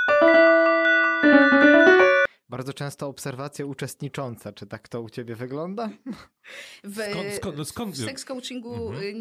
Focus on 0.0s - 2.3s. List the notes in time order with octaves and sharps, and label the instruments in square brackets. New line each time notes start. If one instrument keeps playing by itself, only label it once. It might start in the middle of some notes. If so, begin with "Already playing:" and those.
Already playing: [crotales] F#6
[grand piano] D5 [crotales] D6
[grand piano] E4
[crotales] B6
[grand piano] E4
[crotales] D6
D6
F#6
D6
[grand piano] D4 [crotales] A6
[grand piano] C#4
[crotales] F#6
[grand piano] C#4
[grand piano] D4 [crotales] F#6
[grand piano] E4
[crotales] F#6
[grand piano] F#4
[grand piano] C#5 [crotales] D7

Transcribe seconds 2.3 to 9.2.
bardzo często obserwacje uczestniczące. Czy tak to u ciebie wygląda? W, Skąd- skąd- skąd- w seks coachingu Mhm.